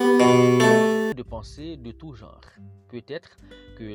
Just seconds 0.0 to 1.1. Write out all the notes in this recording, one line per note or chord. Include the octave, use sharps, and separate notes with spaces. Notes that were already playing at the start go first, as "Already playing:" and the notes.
Already playing: B3 G4
B2
A3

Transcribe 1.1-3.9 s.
de pensée de tout genre. Peut-être que